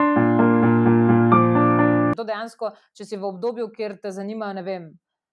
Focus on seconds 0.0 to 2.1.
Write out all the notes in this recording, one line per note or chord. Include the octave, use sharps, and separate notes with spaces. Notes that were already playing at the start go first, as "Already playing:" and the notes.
Already playing: D4 C6
A#2
A#3
A#2
A#2
A#2
F3 D6
D4
D4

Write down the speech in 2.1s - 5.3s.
In to dejansko, če si v obdobju, kjer te zanimajo, ne vem,